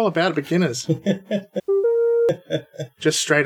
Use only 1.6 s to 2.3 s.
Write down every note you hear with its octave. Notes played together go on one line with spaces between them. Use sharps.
G4
A#4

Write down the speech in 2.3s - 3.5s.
Just straight